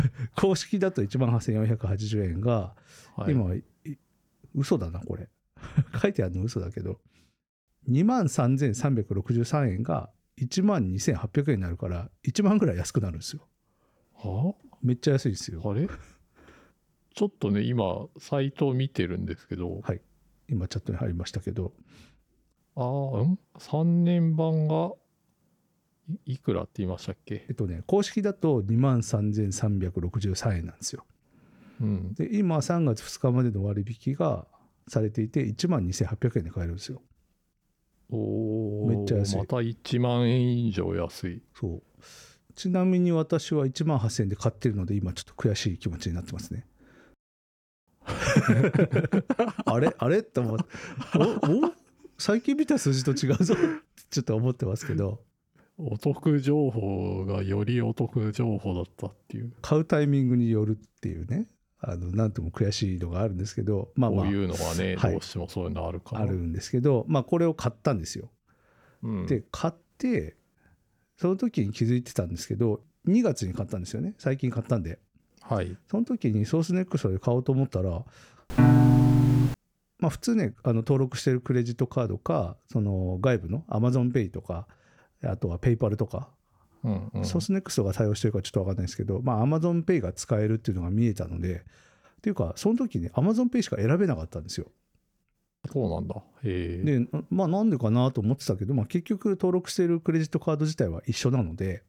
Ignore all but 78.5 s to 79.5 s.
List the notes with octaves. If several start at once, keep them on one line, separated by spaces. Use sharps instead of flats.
B2 D3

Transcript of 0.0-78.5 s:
公式だと1万8480円が はい。今い嘘だなこれ。書いてあるの嘘だけど 2万3363円が1万2800円になるから1万ぐらい安くなるんですよ。は？めっちゃ安いですよ。あれ？ちょっとね、今、サイトを見てるんですけど、はい。今チャットに入りましたけど ああ、うん ?3 年版が いいくらって言いましたっけ？えっとね公式だと2万3363円なんですよ。うん。で今3月2日までの割引が されていて1万2800円で買えるんですよ。おお。めっちゃ安い。また1万円以上安い。そう。ちなみに私は1万8000円で買ってるので今ちょっと悔しい気持ちになってますね。あれ？あれ？と思って。おお？最近見た数字と違うぞ。ちょっと思ってますけど。お得情報がよりお得情報だったっていう、買うタイミングによるっていうね。あのなんとも悔しいのがあるんですけど。まあまあ。こういうのはね、はい。どうしてもそういうのあるから。あるんですけど。まあこれを買ったんですよ。うん、で買って その時に気づいてたんですけど2月に買ったんですよね。最近買ったんで。はい。その時にソースネックスで買おうと思ったら